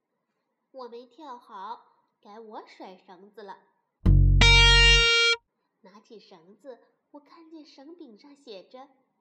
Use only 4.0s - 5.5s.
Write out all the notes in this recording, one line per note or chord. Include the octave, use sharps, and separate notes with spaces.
F#1
A#4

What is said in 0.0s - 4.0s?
我没跳好，该我甩绳子了。